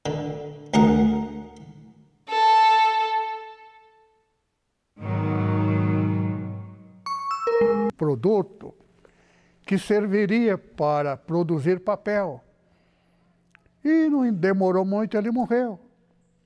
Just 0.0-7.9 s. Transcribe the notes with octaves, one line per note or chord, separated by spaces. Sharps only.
D3
D2 G#4 A#4 F#5
A4
G#2 B2 D#3 F#3
C#6
E6
A#4
G#3